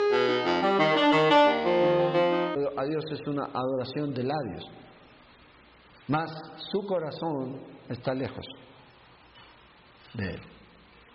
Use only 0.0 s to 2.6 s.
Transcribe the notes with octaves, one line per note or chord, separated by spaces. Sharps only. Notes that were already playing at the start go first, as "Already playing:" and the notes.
Already playing: G#4
B2
D#4
F2
G3
D#3
D4
D#3
D4
D#2
F3
D#3
C4
F3
D#4